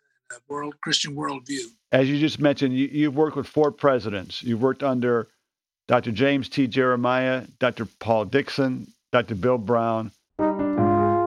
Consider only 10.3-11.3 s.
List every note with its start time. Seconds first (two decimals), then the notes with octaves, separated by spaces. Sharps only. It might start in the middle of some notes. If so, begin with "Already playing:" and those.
10.39 G3 D#4
10.59 D4
10.78 G#2 F4
10.98 G#4